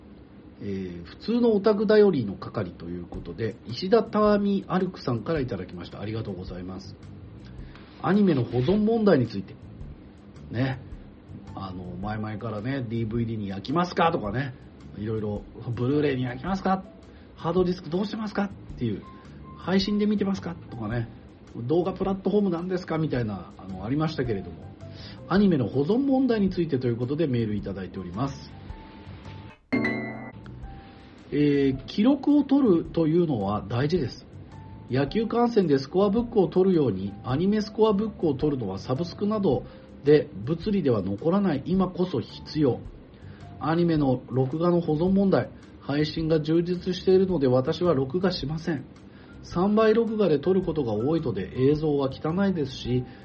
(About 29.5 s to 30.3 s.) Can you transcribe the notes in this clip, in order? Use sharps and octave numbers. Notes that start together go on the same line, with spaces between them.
B2 A3 D4 C7
B6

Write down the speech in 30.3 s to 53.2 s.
えー記録を取るというのは大事です。野球観戦でスコアブックを取るように、アニメスコアブックを取るのはサブスクなどで物理では残らない今こそ必要。アニメの録画の保存問題、配信が充実しているので私は録画しません。3倍録画で撮ることが多いので映像は汚いですし、